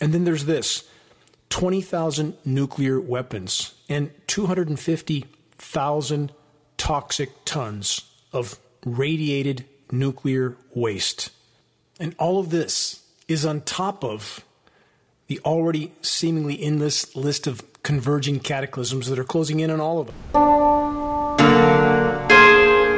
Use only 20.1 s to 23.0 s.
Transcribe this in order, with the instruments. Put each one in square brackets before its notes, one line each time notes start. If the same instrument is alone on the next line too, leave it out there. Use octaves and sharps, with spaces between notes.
[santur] D4
[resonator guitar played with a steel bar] D3 F#3 A#3
[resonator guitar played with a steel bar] A#3 [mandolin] G#4 C5